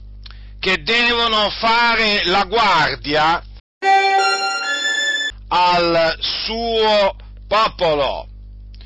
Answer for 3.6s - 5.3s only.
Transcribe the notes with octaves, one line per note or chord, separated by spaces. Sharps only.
G4
F6
A6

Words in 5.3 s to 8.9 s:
al suo popolo